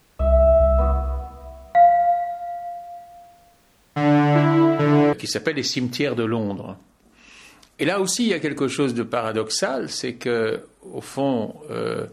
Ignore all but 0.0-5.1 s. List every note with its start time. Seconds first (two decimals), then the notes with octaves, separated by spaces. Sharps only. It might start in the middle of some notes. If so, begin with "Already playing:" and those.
0.19 C2 E5
0.60 C2
0.78 B3 F#4
1.75 F5
3.96 D3
4.35 E4
4.79 D3